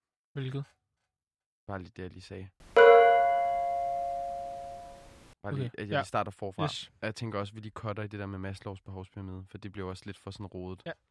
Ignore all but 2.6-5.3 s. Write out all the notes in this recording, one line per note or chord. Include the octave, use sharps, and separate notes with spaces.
A#4 C#5 F5 B5 F#6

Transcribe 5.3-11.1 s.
Bare Okay, lige, at jeg ja. starter forfra. Yes. Og Jeg tænker også, at vi lige cutter i det der med Maslows behovspyramide, for det bliver også lidt for sådan rodet. Ja.